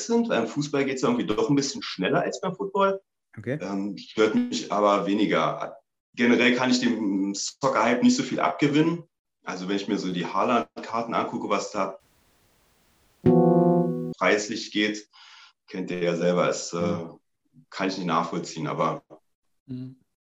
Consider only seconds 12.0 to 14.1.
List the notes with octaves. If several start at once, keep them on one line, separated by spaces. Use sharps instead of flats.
E3 F3 B3 F#4